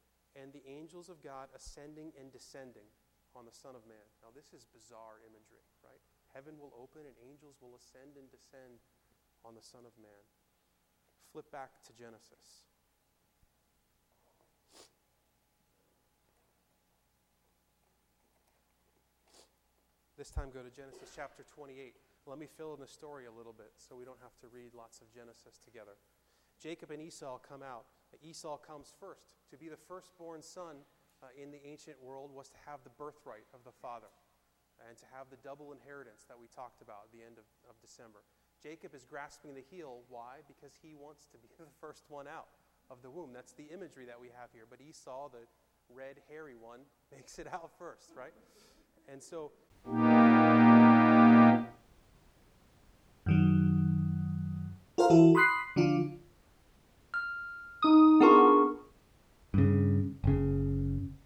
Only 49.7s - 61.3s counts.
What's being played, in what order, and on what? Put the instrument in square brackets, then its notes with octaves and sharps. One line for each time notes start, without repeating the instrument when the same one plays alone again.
[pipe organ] A#2 A#3 B3 D#4 G4
[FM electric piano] F#2 D#3 F#3
F4 A4 A#4 C5 F5
E3 E4 F#4 A4
B5 C6 D#6 F#6 B6 C7
D3 F3 D4 F4
[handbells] F6
[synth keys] D#4 D#6
[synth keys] B3 D4 F4 [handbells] G#4 A#4 C#6
[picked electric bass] G2 C#3
F#1 C#3